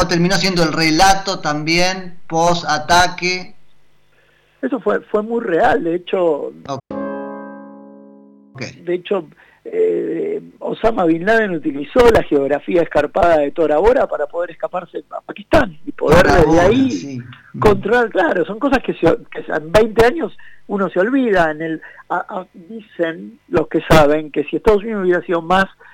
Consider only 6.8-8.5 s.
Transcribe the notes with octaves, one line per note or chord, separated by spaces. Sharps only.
G#3 C#4 E4 G#4 C5 C#5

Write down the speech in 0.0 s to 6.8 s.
o terminó siendo el relato también post-ataque? Eso fue, fue muy real, de hecho,